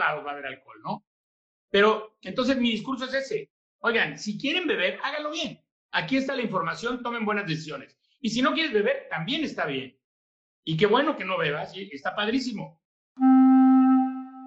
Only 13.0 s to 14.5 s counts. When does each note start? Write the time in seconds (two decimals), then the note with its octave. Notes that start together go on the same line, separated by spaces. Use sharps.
13.20 C4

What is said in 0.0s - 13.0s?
lados va a haber alcohol, ¿no? Pero entonces mi discurso es ese. Oigan, si quieren beber, háganlo bien. Aquí está la información, tomen buenas decisiones. Y si no quieres beber, también está bien. Y qué bueno que no bebas, está padrísimo.